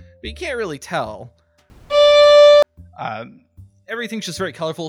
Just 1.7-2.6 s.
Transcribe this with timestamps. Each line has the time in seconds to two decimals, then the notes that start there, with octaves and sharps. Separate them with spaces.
1.92 D5